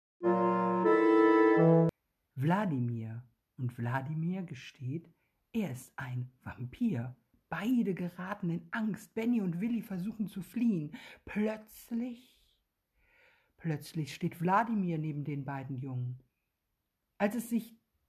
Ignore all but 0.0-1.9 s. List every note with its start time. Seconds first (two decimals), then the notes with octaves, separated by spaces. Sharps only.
0.23 A#2 F#3 F4
0.85 D#3 E4 A4
1.57 E3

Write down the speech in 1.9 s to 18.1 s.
Wladimir. Und Wladimir gesteht, er ist ein Vampir. Beide geraten in Angst. Benny und Willi versuchen zu fliehen. Plötzlich, plötzlich steht Wladimir neben den beiden Jungen. Als, es sich,